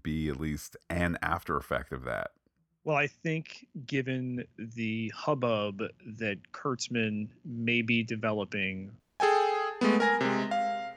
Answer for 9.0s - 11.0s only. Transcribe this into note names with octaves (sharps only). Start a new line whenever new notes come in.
G#4 A4 G5 G#5
G#3 A3 B3
A#4 G#5 A#6
C3 G#3
F5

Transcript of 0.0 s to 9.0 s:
be at least an after effect of that? Well, I think given the hubbub that Kurtzman may be developing,